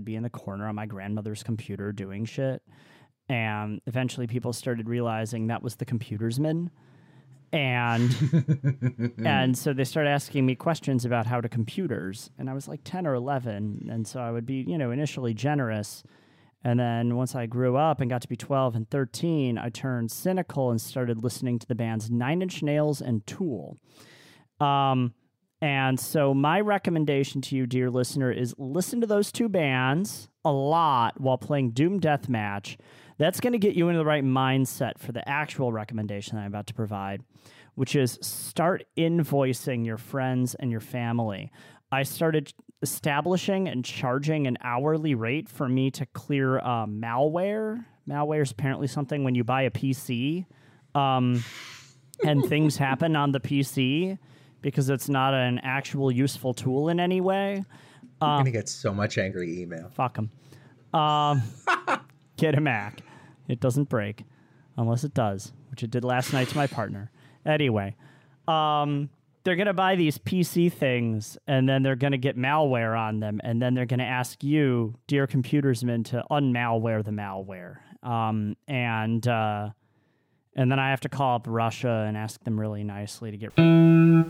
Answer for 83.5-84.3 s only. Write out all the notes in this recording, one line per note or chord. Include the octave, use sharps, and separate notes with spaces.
E3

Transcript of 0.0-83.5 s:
be in the corner on my grandmother's computer doing shit, and eventually people started realizing that was the computer's computersman and and so they started asking me questions about how to computers. And i was like 10 or 11 and so i would be you know initially generous. And then once i grew up and got to be 12 and 13 i turned cynical and started listening to the bands nine inch nails and tool. Um, and so my recommendation to you, dear listener, is listen to those two bands a lot while playing Doom Deathmatch. That's going to get you into the right mindset for the actual recommendation that I'm about to provide, which is start invoicing your friends and your family. I started establishing and charging an hourly rate for me to clear uh, malware. Malware is apparently something when you buy a PC um, and things happen on the PC because it's not an actual useful tool in any way. I'm gonna get so much angry email. Fuck them. Um, get a Mac. It doesn't break unless it does, which it did last night to my partner. Anyway, um, they're going to buy these PC things and then they're going to get malware on them. And then they're going to ask you, dear computersman, to unmalware the malware. Um, and, uh, and then I have to call up Russia and ask them really nicely to get